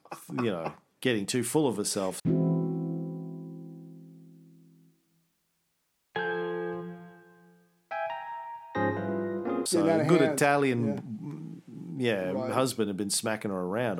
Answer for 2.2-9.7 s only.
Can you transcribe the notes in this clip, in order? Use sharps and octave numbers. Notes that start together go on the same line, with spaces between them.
E3 G#3 C4 C#4 E4 F#4
F3 A4 G#5 G6
E5 G5 G#5
A#5
G#2 F3 C#4 G#4 C5 A#6
G3 E4 F4 B4
A#3 C4 C#4 F4 G#4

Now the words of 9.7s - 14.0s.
So Getting out a of good hand. Italian, yeah, Yeah right. husband had been smacking her around.